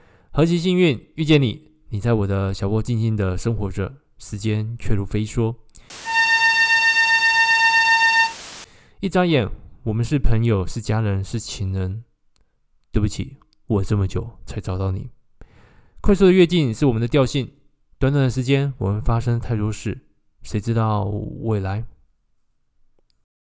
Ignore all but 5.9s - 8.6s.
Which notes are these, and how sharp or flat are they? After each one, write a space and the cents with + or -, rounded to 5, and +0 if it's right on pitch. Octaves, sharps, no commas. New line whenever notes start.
A#5 -45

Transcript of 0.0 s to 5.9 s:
何其幸运遇见你！你在我的小窝静静的生活着，时间却如飞梭，